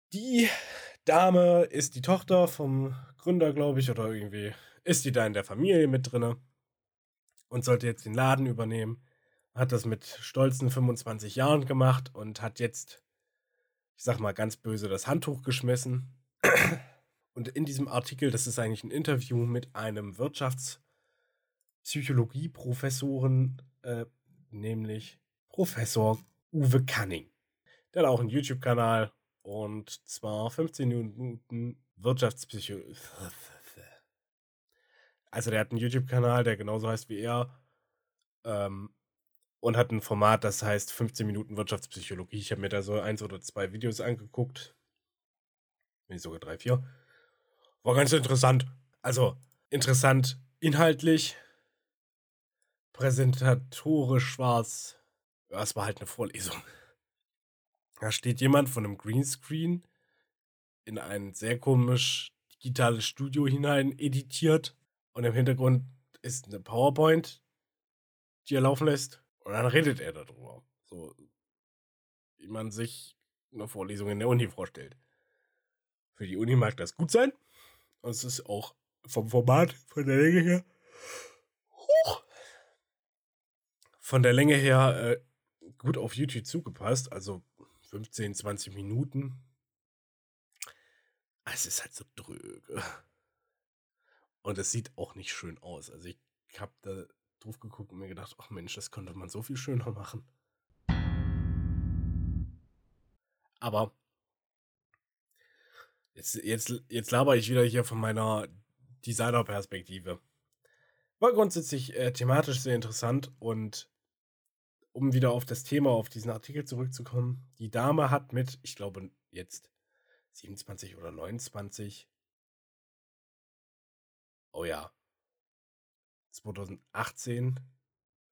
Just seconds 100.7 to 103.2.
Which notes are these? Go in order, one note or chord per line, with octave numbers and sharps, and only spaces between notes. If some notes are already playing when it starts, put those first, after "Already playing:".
A#1 E2 G2 C3